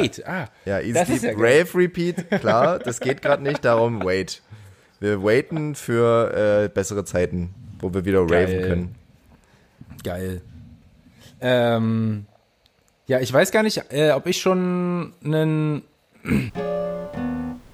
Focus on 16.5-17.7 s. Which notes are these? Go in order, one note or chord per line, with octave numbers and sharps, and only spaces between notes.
F3 C4 D4 G#4 C#5
D#2 B3